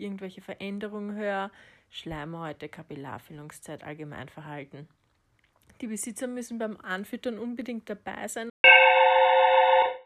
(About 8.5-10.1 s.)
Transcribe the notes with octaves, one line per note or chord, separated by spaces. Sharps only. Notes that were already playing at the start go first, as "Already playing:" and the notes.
C5 F#5 A5 A#5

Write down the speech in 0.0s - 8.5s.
irgendwelche Veränderungen höre, Schleimhäute, Kapillarfüllungszeit, Allgemeinverhalten. Die Besitzer müssen beim Anfüttern unbedingt dabei sein